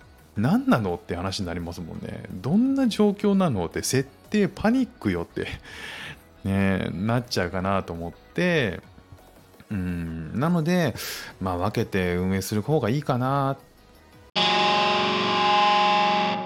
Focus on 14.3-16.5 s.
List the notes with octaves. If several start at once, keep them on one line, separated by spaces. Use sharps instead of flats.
F#3 G#3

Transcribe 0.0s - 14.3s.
う何なのって話になりますもんね。どんな状況なのって設定パニックよってねなっちゃうかなと思って。うんなのでまあ分けて運営する方がいいかな